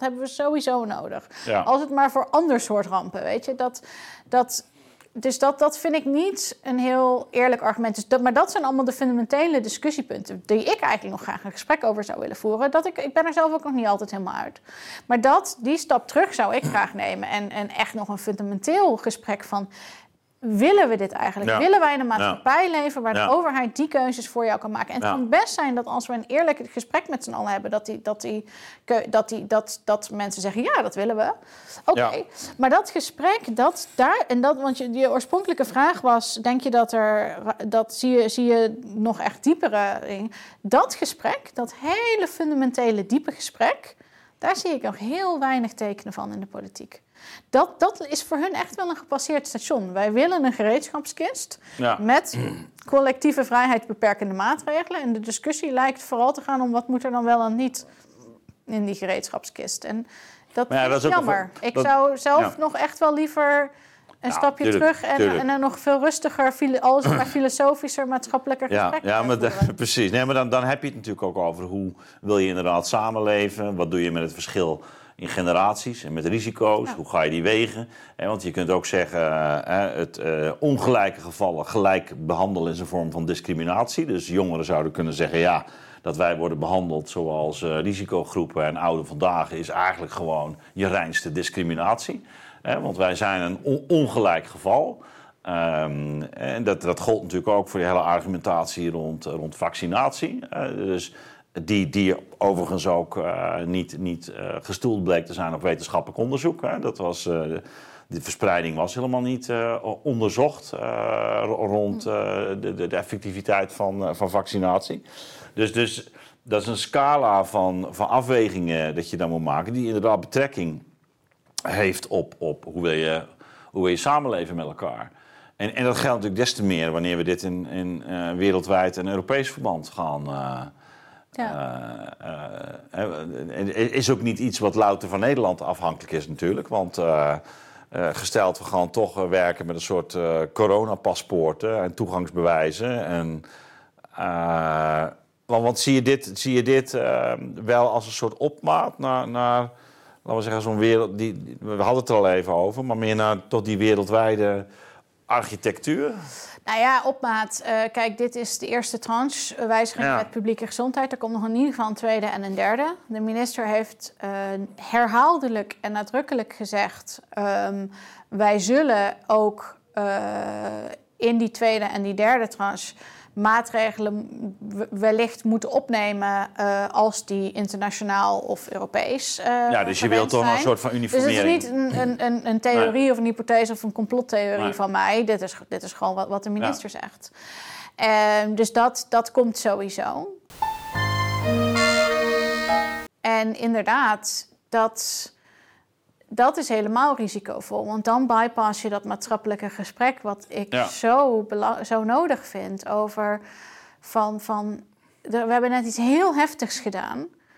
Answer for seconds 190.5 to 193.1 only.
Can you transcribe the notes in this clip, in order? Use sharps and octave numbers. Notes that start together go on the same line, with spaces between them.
A5
G#1 C6 A6
A#3 D#5
F5 C#6 A6
D#4
E5 G#5